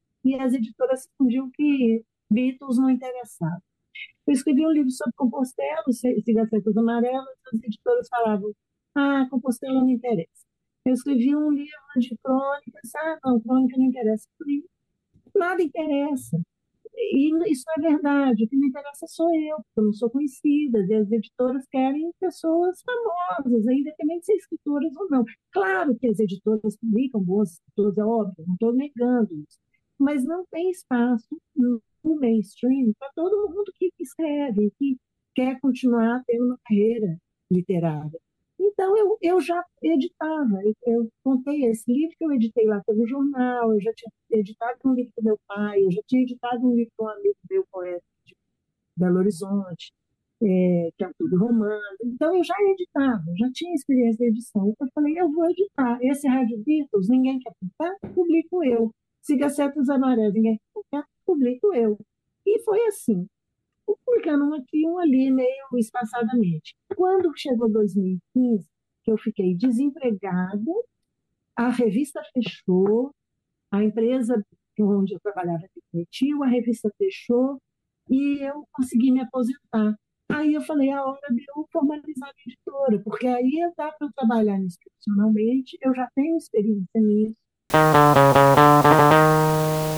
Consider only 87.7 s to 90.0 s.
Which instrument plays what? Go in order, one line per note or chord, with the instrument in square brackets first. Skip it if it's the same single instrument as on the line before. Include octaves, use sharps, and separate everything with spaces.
[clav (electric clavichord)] D#3
D3
C#3
C#3
D3
D3
D#3
D3
D#3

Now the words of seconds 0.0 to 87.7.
e as editoras respondiam que Beatles não interessavam. Eu escrevi um livro sobre Compostela, Cigacetas Amarelas, as editoras falavam, ah, Compostela não interessa. Eu escrevi um livro de crônicas, ah, não, crônica não interessa. Nada interessa. E isso é verdade, o que me interessa sou eu, porque eu não sou conhecida, e as editoras querem pessoas famosas, independente de ser escritoras ou não. Claro que as editoras publicam bons escritores, é óbvio, não estou negando isso, mas não tem espaço no mainstream para todo mundo que escreve, que quer continuar tendo uma carreira literária. Então, eu, eu já editava, eu, eu, contei esse livro que eu editei lá pelo jornal, eu já tinha editado um livro do meu pai, eu já tinha editado um livro com um amigo meu, poeta de Belo Horizonte, é, que é tudo romano. Então, eu já editava, já tinha experiência de edição. Eu falei, eu vou editar. Esse Rádio Beatles, ninguém quer publicar, publico eu. Siga Certos Amarelos, ninguém publico eu. E foi assim publicando um aqui um ali, meio espaçadamente. Quando chegou 2015, que eu fiquei desempregada, a revista fechou, a empresa onde eu trabalhava demitiu, a revista fechou e eu consegui me aposentar. Aí eu falei, a hora de eu formalizar a editora, porque aí dá para eu trabalhar nisso profissionalmente, eu já tenho experiência nisso,